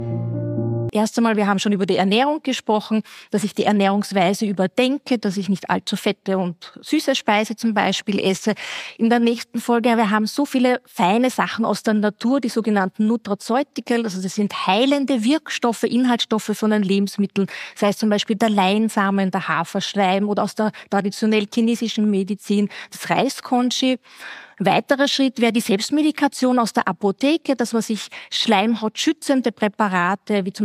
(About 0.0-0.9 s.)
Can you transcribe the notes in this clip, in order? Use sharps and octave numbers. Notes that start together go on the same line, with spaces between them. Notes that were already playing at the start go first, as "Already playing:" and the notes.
Already playing: A#2
F3
D4
A#2